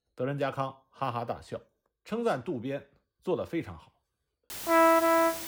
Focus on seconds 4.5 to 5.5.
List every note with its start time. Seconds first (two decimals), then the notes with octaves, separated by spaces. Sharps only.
4.68 E4
5.01 E4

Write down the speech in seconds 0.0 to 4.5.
德仁家康哈哈大笑，称赞渡边做得非常好。